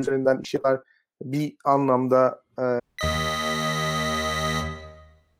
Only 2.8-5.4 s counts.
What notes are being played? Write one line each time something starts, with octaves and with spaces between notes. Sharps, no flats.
D#2 D#5 B6